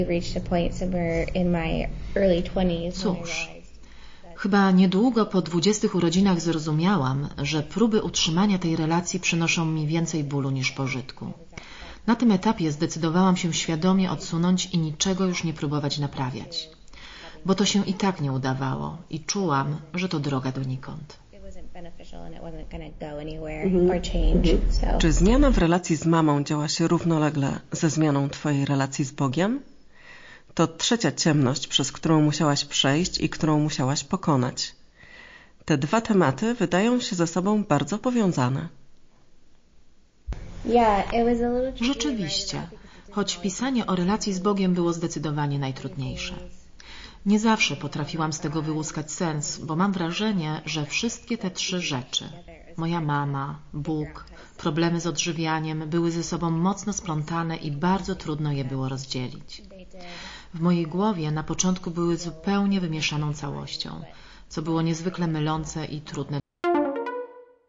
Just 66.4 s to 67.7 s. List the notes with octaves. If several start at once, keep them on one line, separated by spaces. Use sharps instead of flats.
F4
D4
C#4
A#4
B4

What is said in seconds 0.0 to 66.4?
reached a point somewhere in my early 20s. Cóż, chyba niedługo po dwudziestych urodzinach zrozumiałam, że próby utrzymania tej relacji przynoszą mi więcej bólu niż pożytku. Na tym etapie zdecydowałam się świadomie odsunąć i niczego już nie próbować naprawiać. Bo to się i tak nie udawało i czułam, że to droga donikąd. It wasn't beneficial and it wasn't going to go anywhere or change. So Czy zmiana w relacji z mamą działa się równolegle ze zmianą Twojej relacji z Bogiem? To trzecia ciemność, przez którą musiałaś przejść i którą musiałaś pokonać. Te dwa tematy wydają się ze sobą bardzo powiązane. Rzeczywiście. choć pisanie o relacji z Bogiem było zdecydowanie najtrudniejsze. Nie zawsze potrafiłam z tego wyłuskać sens, bo mam wrażenie, że wszystkie te trzy rzeczy moja mama, Bóg, problemy z odżywianiem były ze sobą mocno splątane i bardzo trudno je było rozdzielić. W mojej głowie na początku były zupełnie wymieszaną całością, co było niezwykle mylące i trudne